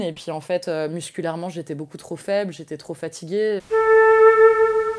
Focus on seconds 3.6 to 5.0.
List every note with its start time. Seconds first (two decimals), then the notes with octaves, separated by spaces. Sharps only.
3.71 A4